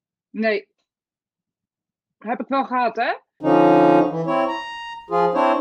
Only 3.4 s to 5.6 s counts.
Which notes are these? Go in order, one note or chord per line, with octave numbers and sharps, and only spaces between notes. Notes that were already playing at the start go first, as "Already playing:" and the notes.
D3 F3 C#4 D#4
E3
C4 E4 C#5
A#5
F3 F4 G#4
C4 D4 E4 C5 C#5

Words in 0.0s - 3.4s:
Nee. Heb ik wel gehad, hè?